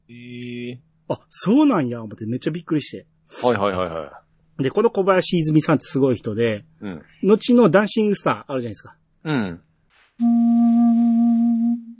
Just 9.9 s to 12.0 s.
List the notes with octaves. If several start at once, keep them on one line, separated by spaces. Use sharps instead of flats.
A#3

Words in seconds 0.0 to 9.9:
ええあ、そうなんや、思ってめっちゃびっくりして。はいはいはいはで、この小林泉さんってすごい人で、い。うん。後のダンシングスターあるじゃないですか。うん。